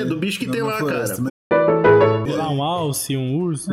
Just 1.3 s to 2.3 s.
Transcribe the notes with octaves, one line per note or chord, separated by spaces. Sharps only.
E3 B4 D5
E3 A4 C#5
A2 G#4 B4
A2 A4 C#5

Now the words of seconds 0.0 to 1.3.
Do bicho que Na- tem lá, floresta, cara.